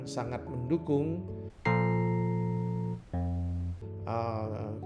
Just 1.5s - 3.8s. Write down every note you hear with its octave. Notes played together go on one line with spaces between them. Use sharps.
A#2 F3 A4 A#5 C7
F2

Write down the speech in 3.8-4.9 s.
uh,